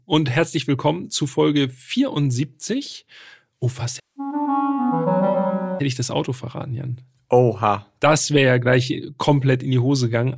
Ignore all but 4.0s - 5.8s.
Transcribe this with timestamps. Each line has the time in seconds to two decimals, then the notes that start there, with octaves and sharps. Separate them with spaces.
4.18 C#4
4.33 D4
4.47 C#4
4.78 B3
4.92 E3
5.07 F#3
5.22 G3
5.36 F#3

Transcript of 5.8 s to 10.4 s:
hätte ich das Auto verraten, Jan. Oha. Das wäre ja gleich komplett in die Hose gegangen.